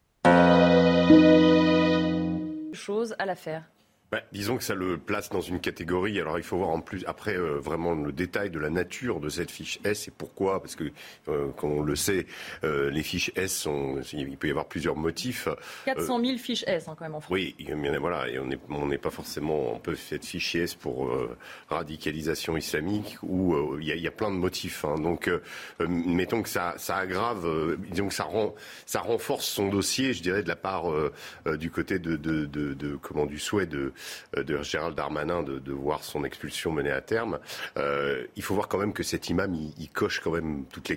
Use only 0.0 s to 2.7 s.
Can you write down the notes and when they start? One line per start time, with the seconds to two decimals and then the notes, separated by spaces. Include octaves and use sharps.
0.25 F2 B4 D#5
1.10 D#4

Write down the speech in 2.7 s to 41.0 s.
chose à l'affaire? Bah, disons que ça le place dans une catégorie. Alors il faut voir en plus après euh, vraiment le détail de la nature de cette fiche S et pourquoi. Parce que euh, comme on le sait, euh, les fiches S sont, il peut y avoir plusieurs motifs. 400 000 fiches S hein, quand même en France. Oui, mais voilà, et on n'est pas forcément, on peut faire fiche S pour radicalisation islamique ou il y, a plein de motifs. Hein. donc mettons que ça, ça aggrave, disons que ça rend, ça renforce son dossier, je dirais de la part du côté de, de, de, de comment du souhait de euh, de Gérald Darmanin de, voir son expulsion menée à terme. Euh, il faut voir quand même que cet imam, il, coche quand même toutes les